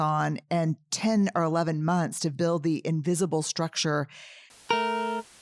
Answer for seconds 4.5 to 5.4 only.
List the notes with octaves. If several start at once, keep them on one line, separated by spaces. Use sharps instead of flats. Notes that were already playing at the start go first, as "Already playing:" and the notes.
A3 A#4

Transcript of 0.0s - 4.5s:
on and 10 or 11 months to build the invisible structure